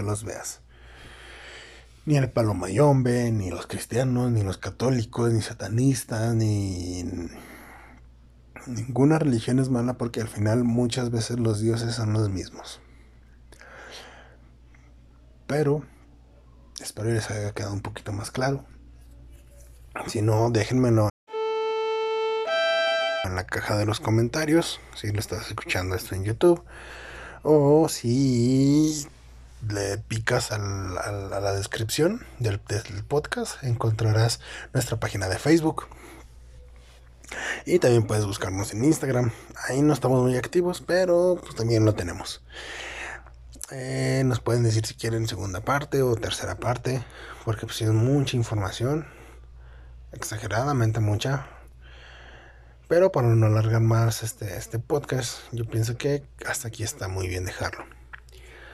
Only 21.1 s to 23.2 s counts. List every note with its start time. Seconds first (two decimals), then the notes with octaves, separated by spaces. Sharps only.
21.31 A4
22.48 E5 G5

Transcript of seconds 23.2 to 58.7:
en la caja de los comentarios si lo estás escuchando esto en YouTube o si le picas a la descripción del, podcast, encontrarás nuestra página de Facebook. Y también puedes buscarnos en Instagram. Ahí no estamos muy activos, pero pues, también lo tenemos. Eh, nos pueden decir si quieren segunda parte o tercera parte, porque pues es mucha información. exageradamente mucha. Pero para no alargar más este, este podcast, yo pienso que hasta aquí está muy bien dejarlo.